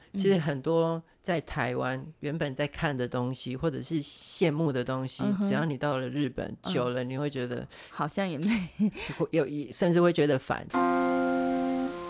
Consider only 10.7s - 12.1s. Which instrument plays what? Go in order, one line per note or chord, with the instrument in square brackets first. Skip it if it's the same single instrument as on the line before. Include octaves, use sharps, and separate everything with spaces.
[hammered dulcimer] F3 [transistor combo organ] C4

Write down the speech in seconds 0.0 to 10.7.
其嗯实很多在台湾原本在看的东西，或者是羡慕的东西，只要你到了日本久了，你会觉得好像也没有一甚至会觉得烦。